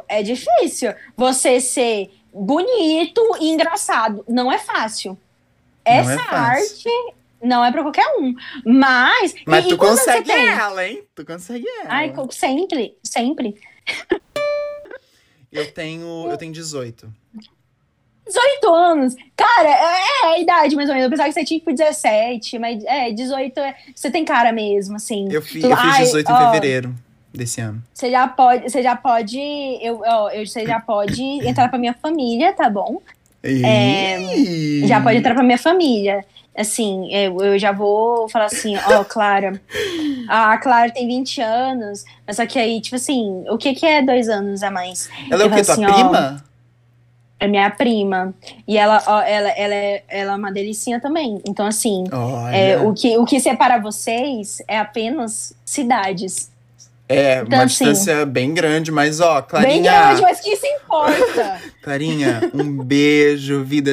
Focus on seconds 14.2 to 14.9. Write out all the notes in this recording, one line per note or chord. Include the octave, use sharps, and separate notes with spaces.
D5